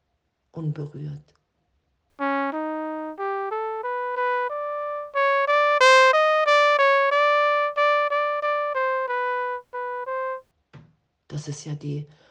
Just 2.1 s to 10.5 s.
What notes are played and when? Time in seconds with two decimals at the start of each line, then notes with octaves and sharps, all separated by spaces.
2.20 C#4
2.53 D#4
3.18 G4
3.51 A4
3.83 B4
4.17 B4
4.50 D5
5.15 C#5
5.48 D5
5.80 C5
6.13 D#5
6.46 D5
6.78 C#5
7.11 D5
7.77 D5
8.10 D5
8.42 D5
8.75 C5
9.08 B4
9.73 B4
10.06 C5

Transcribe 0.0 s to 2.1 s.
unberührt.